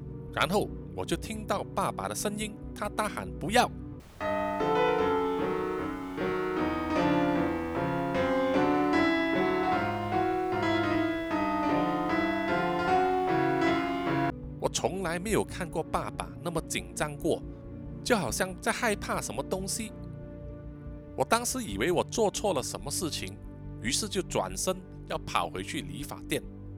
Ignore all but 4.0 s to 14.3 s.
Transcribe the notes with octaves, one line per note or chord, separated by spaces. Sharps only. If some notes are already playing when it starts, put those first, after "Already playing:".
G2 D#5
D3 F3 A4
B4
A#4
F#2 A4
D#3 F#3
F#2
D#3 F#3
E2 D#4
D#4
C#3 F3 D4
E2
C#3 F3
F#2 C4
D3 F#3 D4
F#2 E4
D3 F#3
F#4
G#2 F4
E3 F#4
G#2 F4
E4
F4
D#4
E3 E4
G2 D#4
D4
D3 F3 D#4
G2 E4
D3 F3 F4
F4
F#2 F#4
C#3 E3
E4
F#2 F4
C#3 E3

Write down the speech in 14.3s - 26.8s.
我从来没有看过爸爸那么紧张过，就好像在害怕什么东西。我当时以为我做错了什么事情，于是就转身要跑回去理发店。